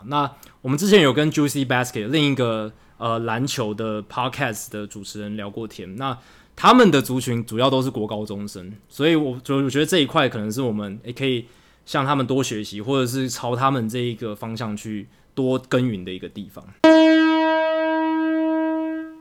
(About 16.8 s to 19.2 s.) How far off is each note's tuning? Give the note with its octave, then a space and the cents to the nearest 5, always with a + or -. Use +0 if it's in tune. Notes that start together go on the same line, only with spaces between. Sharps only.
D#4 +40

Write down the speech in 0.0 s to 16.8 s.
那 我们之前有跟 Juicy Basket 另一个呃篮球的 Podcast 的主持人聊过天，那 他们的族群主要都是国高中生，所以我就我觉得这一块可能是我们也可以。向他们多学习，或者是朝他们这一个方向去多耕耘的一个地方。